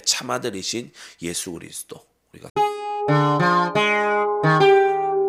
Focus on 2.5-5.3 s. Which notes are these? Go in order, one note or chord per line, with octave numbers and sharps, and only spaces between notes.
G#4
D3
F3
G#3
D#3
G4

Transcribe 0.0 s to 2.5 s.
참아들이신 예수 그리스도 우리가